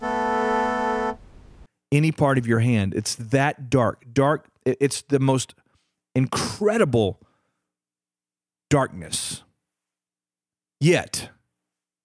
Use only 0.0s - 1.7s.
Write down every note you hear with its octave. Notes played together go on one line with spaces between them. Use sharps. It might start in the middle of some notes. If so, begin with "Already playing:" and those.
A3 B3 A4